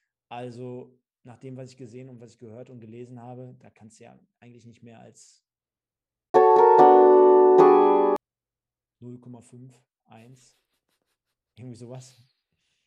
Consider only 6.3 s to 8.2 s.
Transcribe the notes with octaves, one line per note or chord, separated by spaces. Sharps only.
F#4 A4 C#5
A4 A#4
B3 D4 F#4
G3 D4 G#4 C#6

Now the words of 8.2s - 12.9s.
0,5, 1, irgendwie sowas.